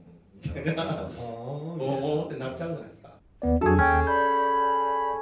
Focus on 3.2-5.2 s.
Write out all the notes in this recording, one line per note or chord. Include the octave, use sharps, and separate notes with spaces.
D#2 B3 D5
F2 F#3 D4 F#4 G#4 A4
D#2 C#4 G5
D5 B5 G6